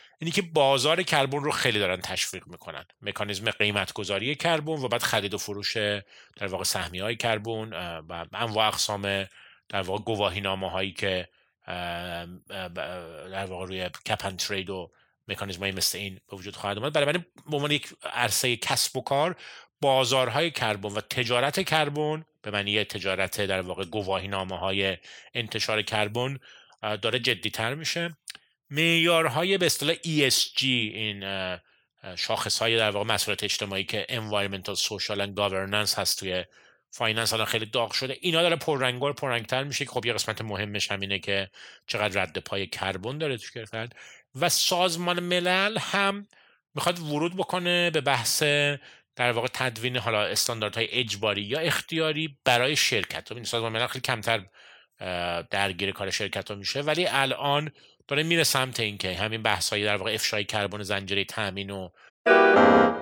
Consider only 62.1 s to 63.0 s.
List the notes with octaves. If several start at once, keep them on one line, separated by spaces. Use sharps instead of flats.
G3 A#3 E4 F#4 G4 B4
E2 G2 G3 G#3 A#3 C4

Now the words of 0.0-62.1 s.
اینی که بازار کربن رو خیلی دارن تشویق می‌کنن. مکانیزم قیمت گذاری کربن و بعد خرید و فروش در واقع سهمی های کربن و انواع اقسام در واقع گواهی نامه هایی که در واقع روی کپ ترید و مکانیزم های مثل این به وجود خواهد اومد. من به عنوان یک عرصه کسب و کار بازارهای کربن و تجارت کربن به معنی تجارت در واقع گواهی نامه های انتشار کربن داره جدیتر میشه. معیارهای به اصطلاح ESG این شاخص های در واقع مسئولیت اجتماعی که environmental social and governance هست توی finance الان خیلی داغ شده. اینا داره پررنگ‌تر و پررنگتر میشه. که خب یه قسمت مهمش همینه که چقدر رد پای کربن داره توش کرد و سازمان ملل هم می‌خواد ورود بکنه به بحث در واقع تدوین حالا استانداردهای اجباری یا اختیاری برای شرکت. این سازمان ملل خیلی کمتر درگیر کار شرکت ها میشه. ولی الان داره میره سمت اینکه همین بحث های در واقع افشای کربن زنجیره تامین و